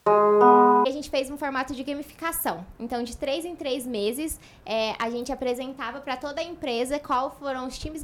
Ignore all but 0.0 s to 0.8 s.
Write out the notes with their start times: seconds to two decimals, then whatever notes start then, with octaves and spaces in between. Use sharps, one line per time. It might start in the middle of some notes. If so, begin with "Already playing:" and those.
0.06 G#3
0.41 B3